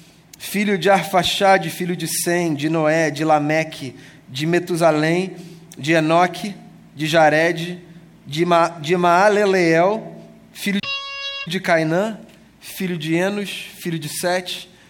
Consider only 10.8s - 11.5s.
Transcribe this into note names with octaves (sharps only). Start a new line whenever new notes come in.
C#5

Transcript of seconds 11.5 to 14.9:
de Cainã, filho de Enos, filho de Sete,